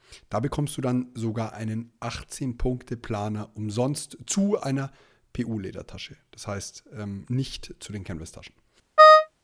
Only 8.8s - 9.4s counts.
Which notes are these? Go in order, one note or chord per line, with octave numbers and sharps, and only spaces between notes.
D#5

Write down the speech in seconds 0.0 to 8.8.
Da bekommst du dann sogar einen 18-Punkte-Planer umsonst zu einer PU-Ledertasche. Das heißt, ähm, nicht zu den Canvas-Taschen.